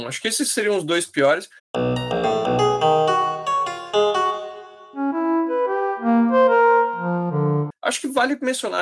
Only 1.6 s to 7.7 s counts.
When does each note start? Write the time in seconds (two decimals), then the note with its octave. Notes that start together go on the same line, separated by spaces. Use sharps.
1.75 B1
1.96 A#5
2.11 A#1
2.24 A2
2.45 B1
2.59 G#4
2.82 D#3
3.08 F#4
3.47 C#5
3.67 F4
3.94 G#3
4.15 F#4
4.96 C#4
5.13 E4
5.49 B4
5.68 G4
6.00 A#3
6.32 C5
6.49 A#4
6.96 F3
7.32 D3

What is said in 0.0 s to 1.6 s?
acho que esses seriam os dois piores.